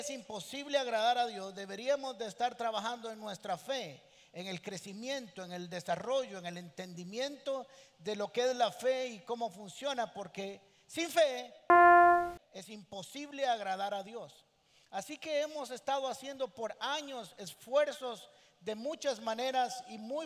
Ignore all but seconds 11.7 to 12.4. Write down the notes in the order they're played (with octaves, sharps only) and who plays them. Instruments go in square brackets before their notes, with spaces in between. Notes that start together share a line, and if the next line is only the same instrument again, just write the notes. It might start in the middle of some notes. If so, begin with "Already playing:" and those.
Already playing: [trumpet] F4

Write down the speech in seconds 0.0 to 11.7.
es imposible agradar a Dios, deberíamos de estar trabajando en nuestra fe, en el crecimiento, en el desarrollo, en el entendimiento de lo que es la fe y cómo funciona, porque sin fe